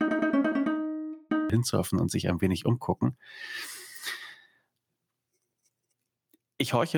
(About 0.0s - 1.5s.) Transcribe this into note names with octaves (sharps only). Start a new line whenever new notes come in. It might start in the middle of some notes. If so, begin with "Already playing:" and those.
D#4
D#4
D#4
C#4
D#4
C#4
D#4
D#4